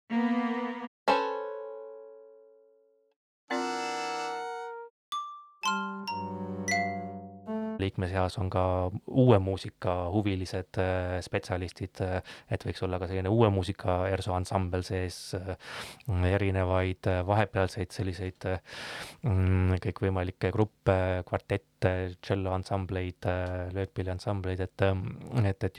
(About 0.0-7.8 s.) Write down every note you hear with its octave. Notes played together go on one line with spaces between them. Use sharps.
A#3 B3
C#4 A4 B4 C5 G#5
E3 C4 D4 F4 A#4 D5 F#5 E6
D6
G3 A5 C6 F6
G2 F#3 A#5
F5 B6
A3